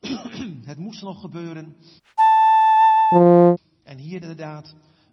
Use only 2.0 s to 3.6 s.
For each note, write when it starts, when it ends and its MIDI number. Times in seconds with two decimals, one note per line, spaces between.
2.18 3.17 81
3.13 3.50 53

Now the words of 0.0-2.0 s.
het moest nog gebeuren.